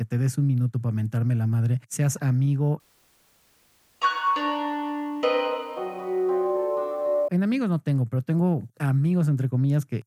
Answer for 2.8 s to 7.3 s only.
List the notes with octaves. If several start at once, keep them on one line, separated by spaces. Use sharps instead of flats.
A#5 C#6 F#6
D4 A#5
C4 A#4 B4 D#5
F#3 F#4 D#5 G5
F#4 B4
C4 F4 D5
A4
D4 F#4 G5 E6
F#4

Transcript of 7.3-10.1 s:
En amigos no tengo, pero tengo amigos, entre comillas, que